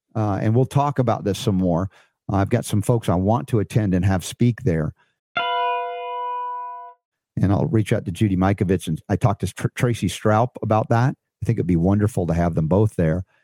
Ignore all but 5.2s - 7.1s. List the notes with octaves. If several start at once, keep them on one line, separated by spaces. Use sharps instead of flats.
B4 F5